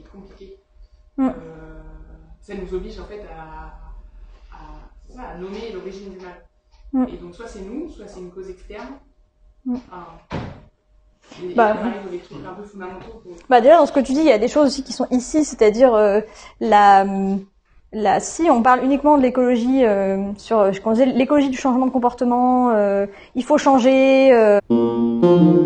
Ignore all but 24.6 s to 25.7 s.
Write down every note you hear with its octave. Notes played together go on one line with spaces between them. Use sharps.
A#2
F3
D#3